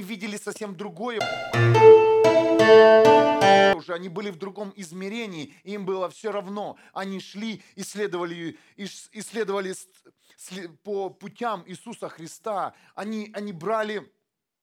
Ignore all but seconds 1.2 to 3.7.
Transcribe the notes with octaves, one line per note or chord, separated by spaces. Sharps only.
F5
A#2
A4
E4
A3
D4
G3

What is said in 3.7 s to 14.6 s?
уже, они были в другом измерении, им было все равно. Они шли, исследовали, исследовали по путям Иисуса Христа. Они, они брали